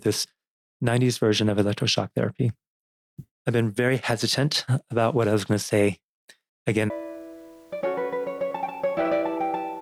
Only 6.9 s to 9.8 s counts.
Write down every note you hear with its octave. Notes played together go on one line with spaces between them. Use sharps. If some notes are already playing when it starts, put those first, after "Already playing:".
Already playing: E4 B4 D5
D5
C#4 F#4 A4 C#5
B4
B4
C#5
C#5
A5
G5
A5
C#5
E4 G4 B4 D5
E5
D5
A5
G5
A5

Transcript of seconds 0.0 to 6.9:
this 90s version of electroshock therapy. I've been very hesitant about what I was going to say. Again,